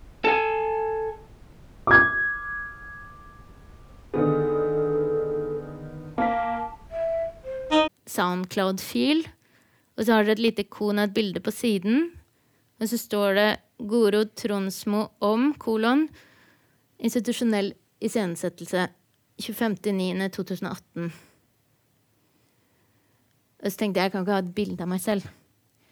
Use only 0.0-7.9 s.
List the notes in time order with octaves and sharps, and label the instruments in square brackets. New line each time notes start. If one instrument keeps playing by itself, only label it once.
[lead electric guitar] A4 G#5
[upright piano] D6 G#6
[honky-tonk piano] D3 D#3 B3 [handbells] G#4 [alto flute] A4
[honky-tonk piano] A#3 [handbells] F5 B6 [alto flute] A5
[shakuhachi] E5
C5
[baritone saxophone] D#4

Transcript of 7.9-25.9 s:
Soundcloud-fil, og så har dere et lite ikon av et bilde på siden. Og så står det 'Goro Tronsmo om kolon institusjonell iscenesettelse 25.9.2018. Og så tenkte jeg jeg kan ikke ha et bilde av meg selv.